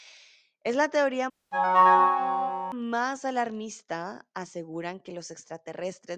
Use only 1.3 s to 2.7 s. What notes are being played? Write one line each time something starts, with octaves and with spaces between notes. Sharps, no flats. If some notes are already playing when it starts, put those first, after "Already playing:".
F#3 G#5
F#5
F#4 A#5
G#5
C4
F#3
F#3